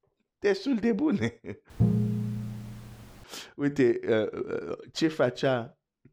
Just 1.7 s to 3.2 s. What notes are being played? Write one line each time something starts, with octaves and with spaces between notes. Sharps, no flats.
A#2 F3 G#3